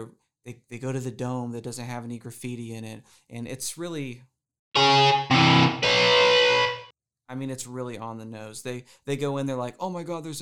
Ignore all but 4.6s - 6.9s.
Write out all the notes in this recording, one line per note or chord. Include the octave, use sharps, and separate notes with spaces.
G#4 C#5
C3 E3
B4 C#5